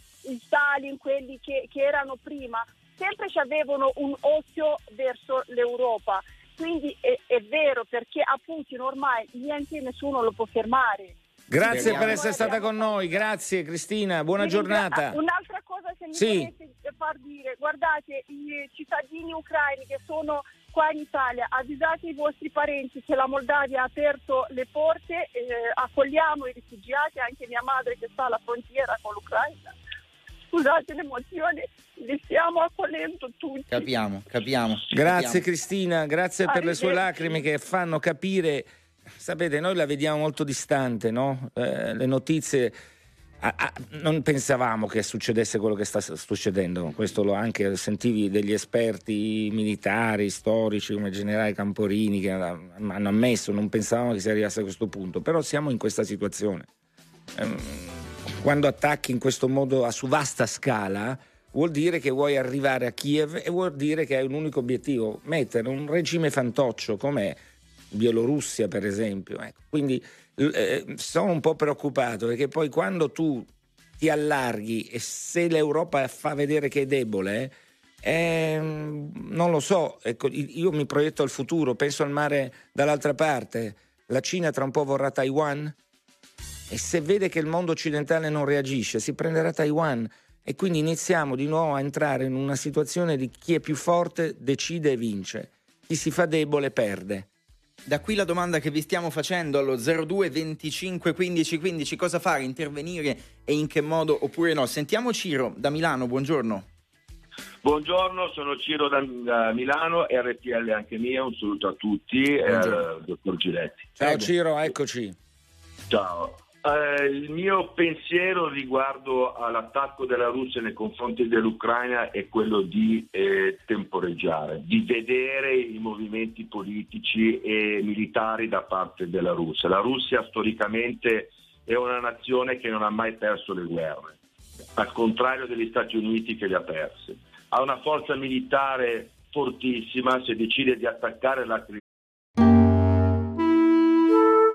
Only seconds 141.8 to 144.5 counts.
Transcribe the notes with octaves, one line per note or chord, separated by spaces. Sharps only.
F#2 A#3 G4
E4
A4